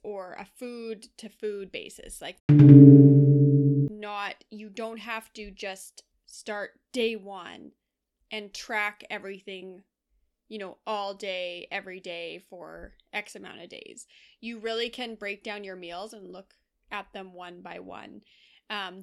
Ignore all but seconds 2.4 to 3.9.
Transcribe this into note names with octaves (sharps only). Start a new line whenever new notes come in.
D3
C#3
C3